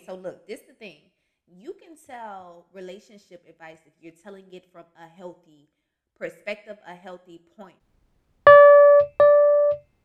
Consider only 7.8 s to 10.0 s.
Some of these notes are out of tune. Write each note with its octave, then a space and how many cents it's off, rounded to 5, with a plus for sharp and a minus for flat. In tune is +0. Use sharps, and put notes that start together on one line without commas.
D5 -30
D5 -10